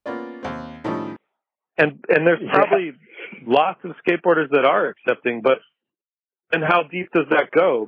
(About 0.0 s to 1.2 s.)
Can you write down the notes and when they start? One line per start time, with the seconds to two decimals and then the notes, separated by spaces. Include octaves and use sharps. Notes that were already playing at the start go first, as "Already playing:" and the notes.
0.06 A#3 B3 C#4 F4 D5
0.43 D#2 C4
0.84 A2 D#3 F3 G3 C#4 D#4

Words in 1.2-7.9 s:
and and there's Yeah. probably lots of skateboarders that are accepting, but and how deep does that go?